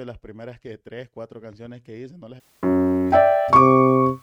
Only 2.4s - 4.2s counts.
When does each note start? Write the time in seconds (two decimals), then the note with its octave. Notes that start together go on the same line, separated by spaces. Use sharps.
2.63 F#2
3.12 D5 E5 G5
3.53 C3 C#6 D6